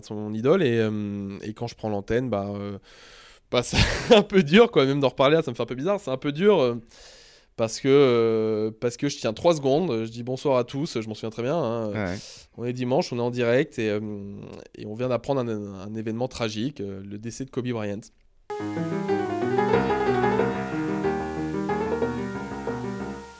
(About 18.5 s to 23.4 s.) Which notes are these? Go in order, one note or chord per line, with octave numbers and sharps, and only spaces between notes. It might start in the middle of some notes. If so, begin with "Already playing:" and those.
Already playing: G#4
G#2
E3
G3
G#2 G4
F#4
G#2 F4
B2 F#4
G4
G3 G#4
A4
C2 A#4
C2 G#4
G#4
B2 G4
F#4
G3 G#4
A4
C2 A#4
C2
D#3
G3
D#2 G4
D#2
D#3
G3
D#2 G#4
A4
D#2
A#4
B2 A#4
G3
C#2
C#2
B2 A#4
G3
C#2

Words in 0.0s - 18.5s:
son idole. Et, euh, et quand je prends l'antenne, bah, euh, bah c'est un peu dur, quoi. Même d'en reparler, ça me fait un peu bizarre. C'est un peu dur. Parce que, euh, parce que je tiens 3 secondes, je dis bonsoir à tous, je m'en souviens très bien. hein. Ouais. On est dimanche, on est en direct et, euh, et on vient d'apprendre un, un événement tragique, euh, le décès de Kobe Bryant.